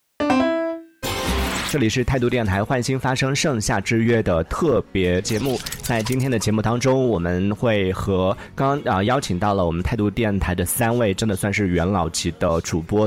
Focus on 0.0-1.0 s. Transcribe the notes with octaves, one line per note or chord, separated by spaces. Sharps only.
D4
C4
E4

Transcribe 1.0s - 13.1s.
这里是态度电台换新发生盛夏之约的特别节目，在今天的节目当中，我们会和刚刚啊邀请到了我们态度电台的三位，真的算是元老级的主播。